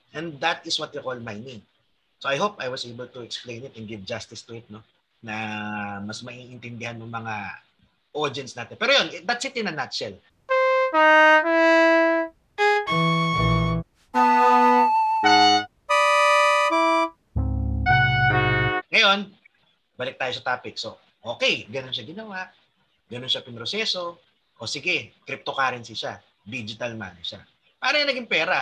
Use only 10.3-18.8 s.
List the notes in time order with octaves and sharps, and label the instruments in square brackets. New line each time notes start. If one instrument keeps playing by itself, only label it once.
[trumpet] C5
D#4
E4
[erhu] G#4
[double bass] E3 [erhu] C#6
[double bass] A#1 E3
[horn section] B3 [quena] A5
[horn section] G#2 F#5
[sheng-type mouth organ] D5 B5 D#6
E4 D6
[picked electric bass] C#2 G#2 C4
[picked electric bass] B1 A2 C3 [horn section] F#5
[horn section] G#2 F#4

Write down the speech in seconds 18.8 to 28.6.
Ngayon, balik tayo sa topic. So, okay, ganun siya ginawa. Ganun siya pinroseso. O sige, cryptocurrency siya. Digital money siya. Para yung naging pera.